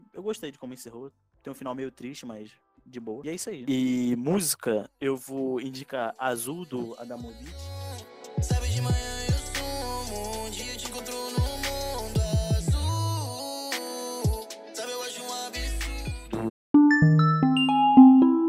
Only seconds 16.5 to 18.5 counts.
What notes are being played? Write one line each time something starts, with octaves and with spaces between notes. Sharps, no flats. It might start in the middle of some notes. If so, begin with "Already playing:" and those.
D4
A6
D#3
E6
C4
F7
G#5
C4
E4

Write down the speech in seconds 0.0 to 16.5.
eu gostei de como encerrou. Tem um final meio triste, mas de boa. E é isso aí. E música, eu vou indicar Azul do Adamovich. Sabe de manhã eu sumo, um dia Do,